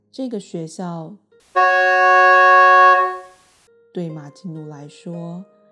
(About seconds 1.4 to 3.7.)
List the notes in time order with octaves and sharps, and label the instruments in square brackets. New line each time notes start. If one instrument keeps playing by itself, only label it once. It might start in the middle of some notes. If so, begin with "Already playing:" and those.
[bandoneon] F#4 C#5